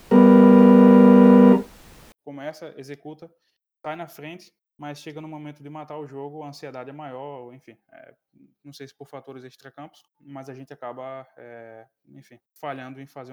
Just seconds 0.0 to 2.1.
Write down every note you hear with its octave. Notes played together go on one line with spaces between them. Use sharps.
G3 B3 A#4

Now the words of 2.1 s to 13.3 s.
começa, executa, sai na frente, mas chega no momento de matar o jogo, a ansiedade é maior, enfim, é, não sei se por fatores extracampos, mas a gente acaba, é, enfim, falhando em fazer